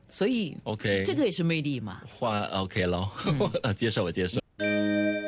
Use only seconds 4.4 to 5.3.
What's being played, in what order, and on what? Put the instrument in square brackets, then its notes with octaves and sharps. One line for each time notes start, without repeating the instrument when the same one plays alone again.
[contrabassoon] G#2 [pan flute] D#5 [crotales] G6 D7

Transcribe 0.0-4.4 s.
所以，OK，这个也是魅力嘛。”话 OK 咯，呃 接受我接受。